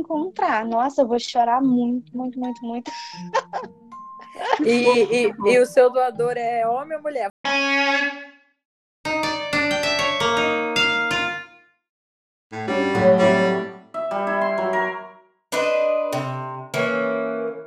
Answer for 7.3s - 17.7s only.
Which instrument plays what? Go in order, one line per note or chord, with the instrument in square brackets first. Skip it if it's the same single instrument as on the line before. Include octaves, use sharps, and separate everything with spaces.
[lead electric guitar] C#4
[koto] D#4
D5
D4
G5
E5
C#5
A#3
D#4
F5
F4
[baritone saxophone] A2
[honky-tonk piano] G2 C#4 F#4 [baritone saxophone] G3
[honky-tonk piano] A2 B6 [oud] F#3
[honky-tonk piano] A2 C4 E4 [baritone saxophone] G3
[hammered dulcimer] E5
G3
E4
C6
F#3
A#4
[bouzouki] D4 B4 C5 D#5
C3
E3 A#3 C#4